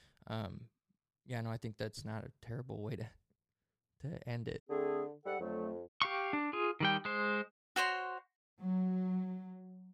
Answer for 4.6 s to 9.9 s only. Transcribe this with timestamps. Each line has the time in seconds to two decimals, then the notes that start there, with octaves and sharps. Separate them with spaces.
4.70 D3 A3 C4 G#4
5.26 G#2 G3 A4 F#5
5.40 F2 D3 F#3 A3
6.02 G4 F5 C#6
6.33 D4
6.53 F4 G#4
6.80 D#3 G3 G5
7.05 G#3 C5
7.76 F#4 C5 C#5 C6
8.62 F#3